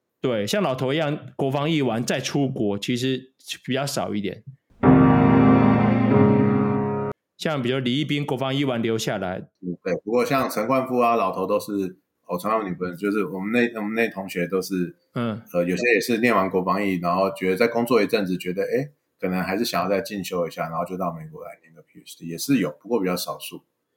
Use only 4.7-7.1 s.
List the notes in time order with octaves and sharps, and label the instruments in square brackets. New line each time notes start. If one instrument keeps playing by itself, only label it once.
[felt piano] C2 F2 D#3 [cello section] A#2 G#3 C4
[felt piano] G#2 C#3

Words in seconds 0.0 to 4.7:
对，像老头一样，国防役完再出国，其实比较少一点。